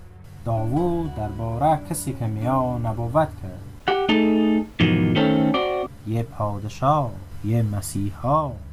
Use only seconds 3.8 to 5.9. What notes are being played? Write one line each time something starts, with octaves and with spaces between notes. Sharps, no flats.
G4 F#5
A3 D#4 G#4 A4
E2 G#2 B2 D#3 F3
D#3 A3 C4 C#4 A4
C4 F#4 D5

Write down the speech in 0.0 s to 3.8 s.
داوود درباره کسی که میا نبوت کرد.